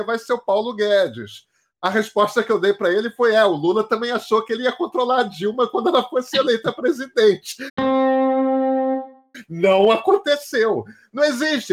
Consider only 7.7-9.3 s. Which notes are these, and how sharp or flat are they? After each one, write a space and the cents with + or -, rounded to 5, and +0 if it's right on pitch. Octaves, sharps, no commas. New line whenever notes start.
C4 +15